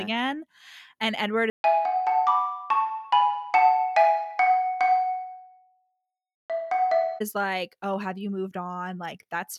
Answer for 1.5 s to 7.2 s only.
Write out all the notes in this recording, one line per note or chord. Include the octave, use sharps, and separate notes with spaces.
E5 G#5
F#5
F#5 A5
B5 D6
A5 C#6
G#5 B5
F#5 A5
E5 G#5
F#5
F#5
E5
F#5
E5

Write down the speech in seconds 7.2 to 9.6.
is like, "Oh, have you moved on? Like, that's